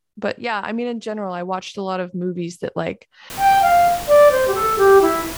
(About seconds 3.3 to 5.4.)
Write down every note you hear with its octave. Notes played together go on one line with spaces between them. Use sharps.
G5
F5
D5
C5
G4
A4
G4
E4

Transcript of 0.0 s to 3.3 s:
But yeah, I mean, in general, I watched a lot of movies that like